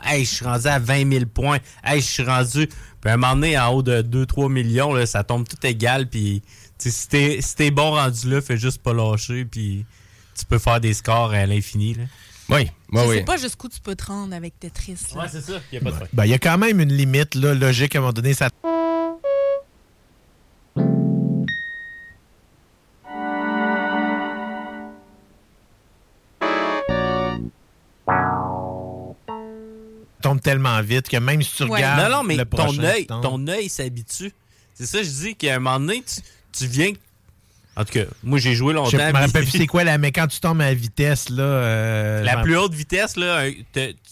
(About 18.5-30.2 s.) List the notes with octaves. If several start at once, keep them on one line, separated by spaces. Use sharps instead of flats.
E4
C#5
C#3 F3 G3 A3 C4
A#6
G3 A3 D4 F#5 A#5 B5
F#3 A3 D#4 E4 G#4 C#5 D5
A#1 F#4 D5 A#5
F#2 B2 D3 F#3 C#4
A3 A#5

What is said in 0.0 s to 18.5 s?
hey, je suis rendu à 20 000 points, hey, je suis rendu. Puis à un moment donné, en haut de 2-3 millions, là, ça tombe tout égal. Puis si t'es si t'es bon rendu là, fais juste pas lâcher. Puis tu peux faire des scores à l'infini. là. Oui, je sais pas jusqu'où tu peux te rendre avec Tetris. là. Ouais, c'est ça. Il a pas de. Ben, il y a quand même une limite là, logique à un moment donné, ça